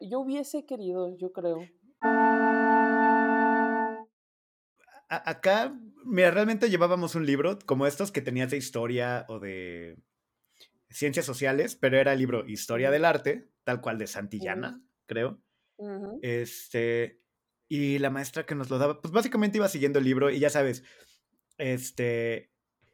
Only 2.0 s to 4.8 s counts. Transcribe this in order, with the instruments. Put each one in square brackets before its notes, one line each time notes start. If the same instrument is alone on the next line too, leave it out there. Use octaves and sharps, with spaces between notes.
[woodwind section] A3 A#3 C#4 F#5 A5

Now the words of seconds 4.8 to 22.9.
a- acá, mira, realmente llevábamos un libro como estos que tenías de historia o de ciencias sociales, pero era el libro Historia del Arte, tal cual de Santillana, creo. Ujú. Este, y la maestra que nos lo daba, pues básicamente iba siguiendo el libro y ya sabes, este,